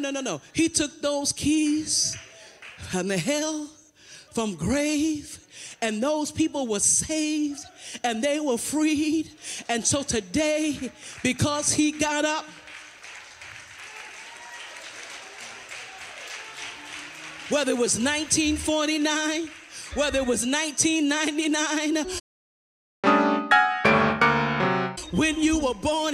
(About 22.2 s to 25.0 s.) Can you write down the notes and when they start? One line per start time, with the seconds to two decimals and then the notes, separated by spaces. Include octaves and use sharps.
23.04 G3 A3 C#4 D4 D#6
23.51 F#5 G#5 E6 F6 G#6 A#6
23.84 G1 D#2 G3 A3 C#5 D7
24.21 D2 A#3 A#4 D6 F#6 C#7
24.60 C3 F#3